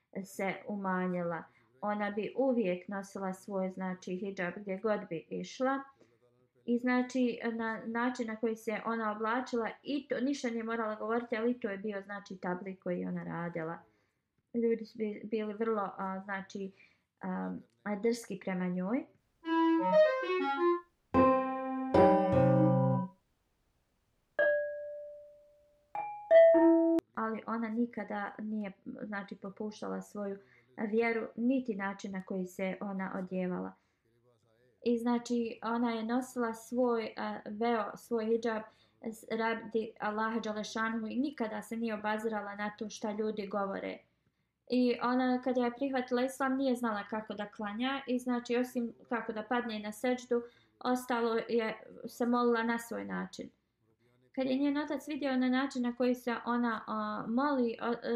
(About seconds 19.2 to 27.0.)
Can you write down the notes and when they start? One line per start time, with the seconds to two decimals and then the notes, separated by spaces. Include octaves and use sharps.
19.45 E4
19.80 F#3
19.92 D#5
20.05 C5
20.23 F#4
20.40 C#4
20.58 F4
21.14 C4 C5
21.94 F#3 G3 D#4 C#5 G5 B5
22.32 C3
24.39 D5
25.95 G#5
26.31 E5
26.54 E4